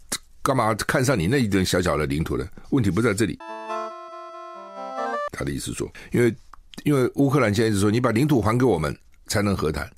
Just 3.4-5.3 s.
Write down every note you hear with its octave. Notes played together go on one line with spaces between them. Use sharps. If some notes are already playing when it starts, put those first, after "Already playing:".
Already playing: E4 A5
A3
F4 E5
F4
F4
F4
G3
C4
A#3 D5
C5
D5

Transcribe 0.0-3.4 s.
干嘛看上你那一点小小的领土呢？问题不在这里。